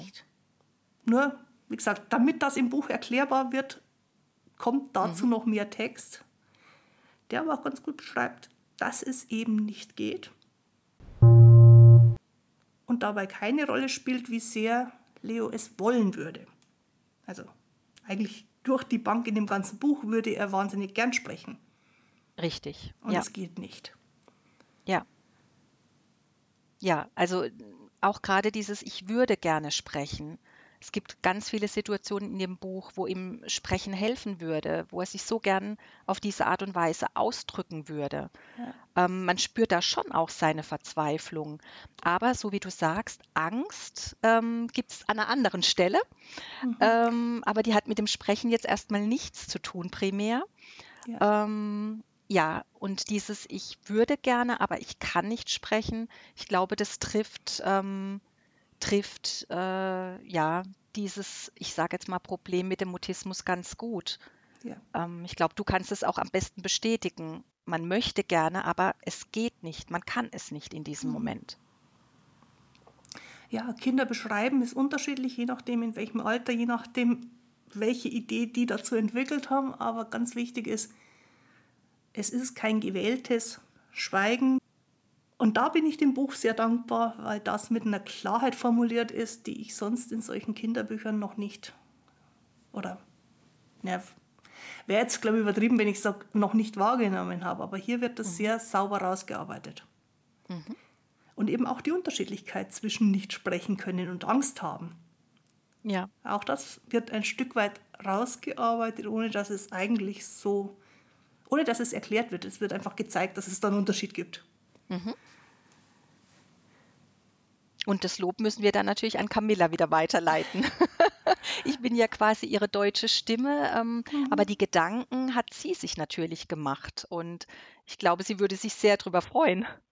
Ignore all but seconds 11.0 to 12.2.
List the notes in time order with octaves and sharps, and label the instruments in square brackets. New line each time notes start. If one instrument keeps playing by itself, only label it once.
[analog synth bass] A#2